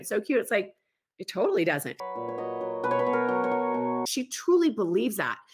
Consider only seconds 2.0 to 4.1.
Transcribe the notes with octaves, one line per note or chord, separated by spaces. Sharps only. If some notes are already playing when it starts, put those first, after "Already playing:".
Already playing: F#3 B4 C#5
A#2
C#5
F#3 D#5
F#3
B2 B4
C#5
B4
B2
A#4
F#3
C#5
F#3
B2